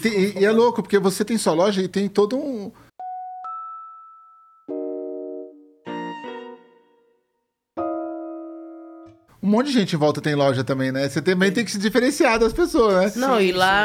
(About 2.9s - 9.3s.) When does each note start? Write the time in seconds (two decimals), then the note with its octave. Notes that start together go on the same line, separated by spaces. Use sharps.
3.00 F#5
3.44 E6
4.68 D4 F#4 A#4 D#5
5.87 F3 A#3 D4 A#5
6.24 B3 F#4 A#4
7.77 E4 C#5 D#5 F5 D#6